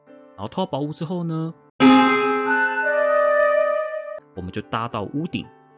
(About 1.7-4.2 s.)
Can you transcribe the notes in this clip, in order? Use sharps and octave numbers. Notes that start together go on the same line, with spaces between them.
C4 G#4
A5 F#6
D5 D#5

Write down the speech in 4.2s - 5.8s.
我们就搭到屋顶，